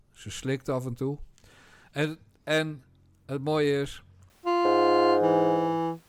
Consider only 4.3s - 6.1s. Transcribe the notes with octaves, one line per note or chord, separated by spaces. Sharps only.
F4
G#2
E3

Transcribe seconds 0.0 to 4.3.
Ze slikt af en toe. En, en het mooie is,